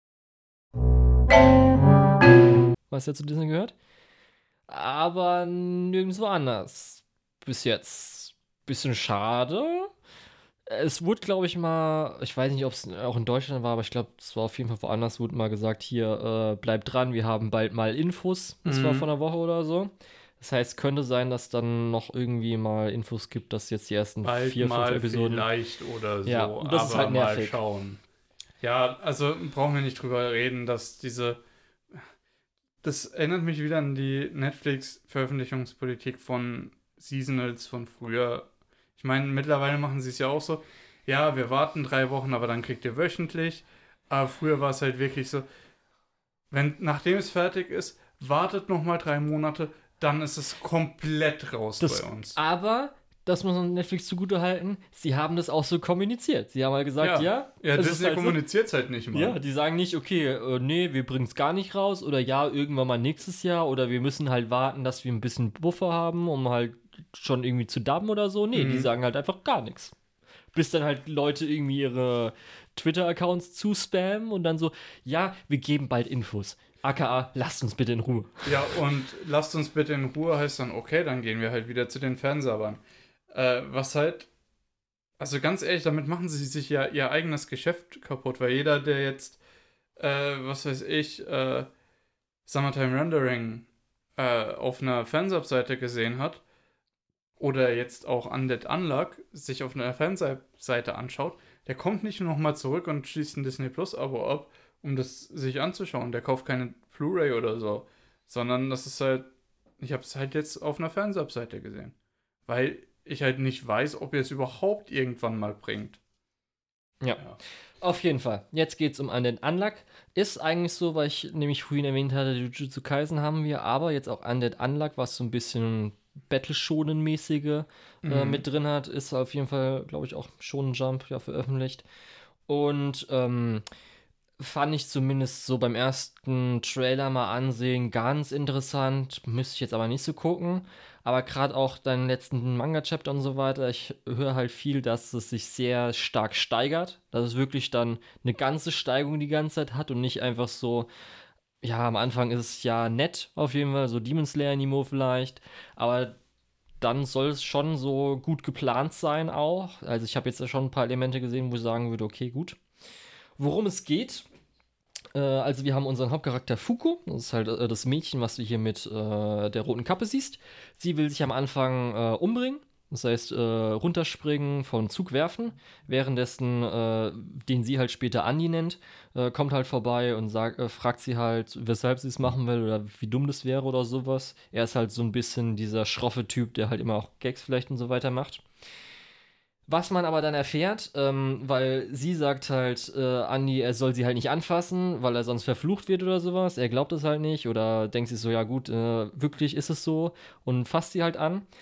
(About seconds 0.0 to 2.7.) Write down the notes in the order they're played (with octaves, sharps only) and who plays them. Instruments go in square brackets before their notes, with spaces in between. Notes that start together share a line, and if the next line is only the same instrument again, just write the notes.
[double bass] B1
[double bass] F#1 C4 [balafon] C#5 E5 A5
[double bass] C#3 G3
[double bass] B2 [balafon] C4 F4 C#5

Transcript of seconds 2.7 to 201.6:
was ja zu Disney gehört, aber nirgendwo anders. Bis jetzt. Bisschen schade. Es wurde, glaube ich, mal, ich weiß nicht, ob es auch in Deutschland war, aber ich glaube, es war auf jeden Fall woanders, wurde mal gesagt, hier, äh, bleibt dran, wir haben bald mal Infos. Das Mhm. war vor einer Woche oder so. Das heißt, könnte sein, dass dann noch irgendwie mal Infos gibt, dass jetzt die ersten Bald vier, mal fünf Episoden. vielleicht oder so, Ja, das ist aber halt mal schauen. Ja, also brauchen wir nicht drüber reden, dass diese das erinnert mich wieder an die Netflix-Veröffentlichungspolitik von Seasonals von früher. Ich meine, mittlerweile machen sie es ja auch so. Ja, wir warten drei Wochen, aber dann kriegt ihr wöchentlich. Aber früher war es halt wirklich so, wenn nachdem es fertig ist, wartet noch mal drei Monate, dann ist es komplett raus Das- bei uns. Aber, das muss man Netflix zugutehalten, sie haben das auch so kommuniziert. Sie haben halt gesagt, ja, ja ist Disney halt kommuniziert es halt nicht mal. Ja, die sagen nicht, okay, äh, nee, wir bringen es gar nicht raus oder ja, irgendwann mal nächstes Jahr oder wir müssen halt warten, dass wir ein bisschen Buffer haben, um halt schon irgendwie zu dubben oder so. Nee, Mhm. die sagen halt einfach gar nichts. Bis dann halt Leute irgendwie ihre Twitter-Accounts zuspammen und dann so, ja, wir geben bald Infos. AKA, lasst uns bitte in Ruhe. Ja, und lasst uns bitte in Ruhe heißt dann, okay, dann gehen wir halt wieder zu den Fernsehern. Äh, was halt, also ganz ehrlich, damit machen sie sich ja ihr eigenes Geschäft kaputt, weil jeder, der jetzt, äh, was weiß ich, äh, Summertime Rendering äh, auf einer Fansub-Seite gesehen hat oder jetzt auch Undead Unluck sich auf einer Fansub-Seite anschaut, der kommt nicht nochmal zurück und schließt ein Disney Plus-Abo ab, um das sich anzuschauen. Der kauft keine Blu-ray oder so, sondern das ist halt, ich habe es halt jetzt auf einer Fansub-Seite gesehen, weil ich halt nicht weiß, ob ihr es überhaupt irgendwann mal bringt. Ja. Auf jeden Fall. Jetzt geht's um Undead Unluck. Ist eigentlich so, weil ich nämlich vorhin erwähnt hatte, Jujutsu Kaisen haben wir, aber jetzt auch Undead Unluck, was so ein bisschen Battle-Shonen-mäßige äh, Mhm. mit drin hat, ist auf jeden Fall, glaube ich, auch Shonen Jump ja veröffentlicht. Und ähm, fand ich zumindest so beim ersten Trailer mal ansehen ganz interessant. Müsste ich jetzt aber nicht so gucken. Aber gerade auch deinen letzten Manga-Chapter und so weiter, ich höre halt viel, dass es sich sehr stark steigert. Dass es wirklich dann eine ganze Steigung die ganze Zeit hat und nicht einfach so, ja, am Anfang ist es ja nett, auf jeden Fall, so Demon Slayer-Niveau vielleicht. Aber dann soll es schon so gut geplant sein auch. Also ich habe jetzt schon ein paar Elemente gesehen, wo ich sagen würde, okay, gut. worum es geht. Äh, also wir haben unseren Hauptcharakter Fuko, das ist halt äh, das Mädchen, was du hier mit äh, der roten Kappe siehst. Sie will sich am Anfang äh, umbringen, das heißt äh, runterspringen, von Zug werfen. Währenddessen, äh, den sie halt später Andi nennt, kommt halt vorbei und sagt, fragt sie halt, weshalb sie es machen will oder wie dumm das wäre oder sowas. Er ist halt so ein bisschen dieser schroffe Typ, der halt immer auch Gags vielleicht und so weiter macht. Was man aber dann erfährt, ähm, weil sie sagt halt, äh, Andi, er soll sie halt nicht anfassen, weil er sonst verflucht wird oder sowas. Er glaubt es halt nicht oder denkt sich so, ja gut, äh, wirklich ist es so und fasst sie halt an.